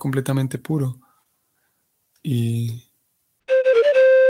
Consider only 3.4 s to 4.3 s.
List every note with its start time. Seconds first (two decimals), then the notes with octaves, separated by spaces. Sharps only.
3.49 C5
3.64 C5
3.74 A#4
3.83 D5
3.94 C5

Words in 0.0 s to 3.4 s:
completamente puro. Y